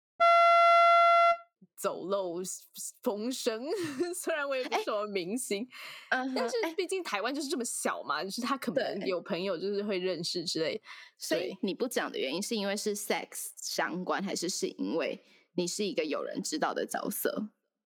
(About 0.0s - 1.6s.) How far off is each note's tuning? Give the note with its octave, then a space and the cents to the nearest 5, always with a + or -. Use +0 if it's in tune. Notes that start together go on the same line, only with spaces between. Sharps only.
F5 -40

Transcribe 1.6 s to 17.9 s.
走漏风声。虽然我也不是什么明星，但是毕竟台湾就是这么小嘛，就是他可能有朋友就是会认识之类。所以你不讲的原因是因为是 sex 相关，还是是因为 你是一个有人知道的角色？